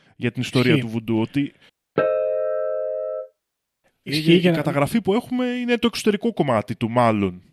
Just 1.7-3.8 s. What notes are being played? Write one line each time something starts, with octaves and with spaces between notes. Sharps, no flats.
A4 C5 D#5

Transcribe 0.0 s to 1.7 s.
για την ιστορία Ισχύει. του βουντού. Ότι